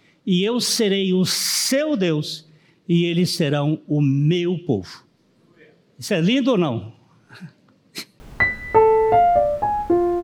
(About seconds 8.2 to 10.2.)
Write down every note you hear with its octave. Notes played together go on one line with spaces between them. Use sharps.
B6
A4
F5
D5
G#5
F4